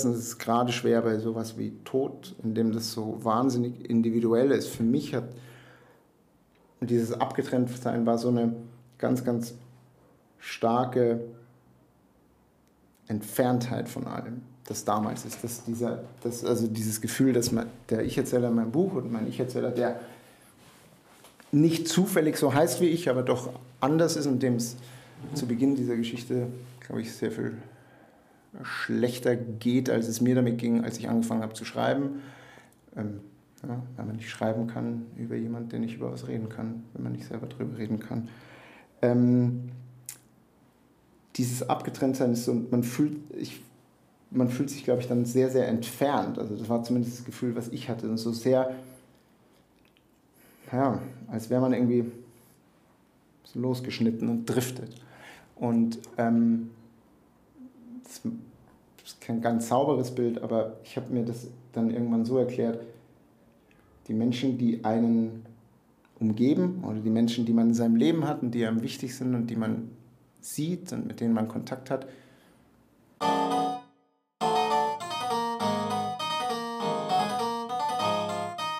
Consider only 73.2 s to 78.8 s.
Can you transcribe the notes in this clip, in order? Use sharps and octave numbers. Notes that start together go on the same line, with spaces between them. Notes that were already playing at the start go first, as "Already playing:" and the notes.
F#2 F3 G#3 D4 D5
B3 B4
D2 D3 F#3 F4 F5
D#4 D#5
D4 D5
F4 F5
D#4 D#5
B3 B4
A#3 A#4
G#2 D#3 G#3 A#3 A#4
B3 B4
D#4 D#5
D#4 D#5
B3 B4
A#3 A#4
F2 D#3 G#3
F#3 F#4
G#3 G#4
B3 B4
A#3 A#4
B3
D4
B3 B4
G#2 F3 G#3 D#4 D#5
F4 F5
D#4 D#5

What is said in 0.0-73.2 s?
und es ist gerade schwer bei sowas wie Tod, in dem das so wahnsinnig individuell ist. Für mich hat dieses Abgetrenntsein war so eine ganz, ganz starke Entferntheit von allem, das damals ist. Das, dieser, das, also dieses Gefühl, dass man, der Ich-Erzähler in meinem Buch und mein Ich-Erzähler, der nicht zufällig so heißt wie ich, aber doch anders ist und dem es zu Beginn dieser Geschichte, glaube ich, sehr viel schlechter geht, als es mir damit ging, als ich angefangen habe zu schreiben. Ähm, ja, wenn man nicht schreiben kann über jemanden, der nicht über was reden kann, wenn man nicht selber drüber reden kann. Ähm, dieses Abgetrenntsein ist so, man fühlt, ich, man fühlt sich, glaube ich, dann sehr, sehr entfernt. Also das war zumindest das Gefühl, was ich hatte. Und so sehr, ja, als wäre man irgendwie so losgeschnitten und driftet. Und ähm, das ist kein ganz sauberes Bild, aber ich habe mir das dann irgendwann so erklärt, die Menschen, die einen umgeben oder die Menschen, die man in seinem Leben hat und die einem wichtig sind und die man sieht und mit denen man Kontakt hat,